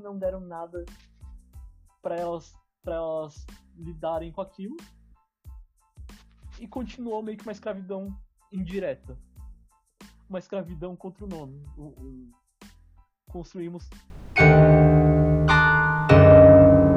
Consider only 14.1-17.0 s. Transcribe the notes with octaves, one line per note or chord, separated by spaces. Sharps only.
D2 D#3 G4 F#5 C#7 D#7
A5 A#5 C6 D6 D#6 F#6
F#1 C#2 D3 D#5 E7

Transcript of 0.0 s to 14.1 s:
não deram nada para elas, pra elas lidarem com aquilo e continuou meio que uma escravidão indireta. Uma escravidão contra o nome. O, o, construímos,